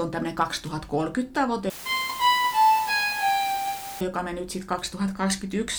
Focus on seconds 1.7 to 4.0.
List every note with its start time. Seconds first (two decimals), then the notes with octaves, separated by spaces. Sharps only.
1.87 C6
2.21 B5
2.54 A5
2.88 G#5
3.21 G5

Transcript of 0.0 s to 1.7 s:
on tämmöinen 2030-tavoite,